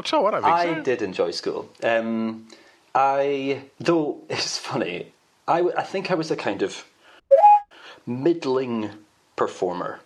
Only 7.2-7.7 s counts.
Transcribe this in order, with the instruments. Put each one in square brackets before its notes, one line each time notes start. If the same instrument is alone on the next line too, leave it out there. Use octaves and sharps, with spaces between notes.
[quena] C#5
E5
G#5